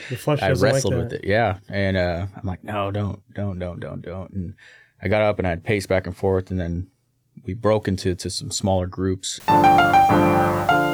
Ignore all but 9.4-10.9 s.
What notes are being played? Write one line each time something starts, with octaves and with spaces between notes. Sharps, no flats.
A1 G2 D3 F3 A5
G5
F5
G5
A1 G2 D3 F3
D3 F3 F5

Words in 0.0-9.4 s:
the flesh I doesn't like wrestled with it. Yeah. And uh, I'm like, no, don't, don't, don't, don't, don't. And I got up and I'd pace back and forth. And then we broke into to some smaller groups.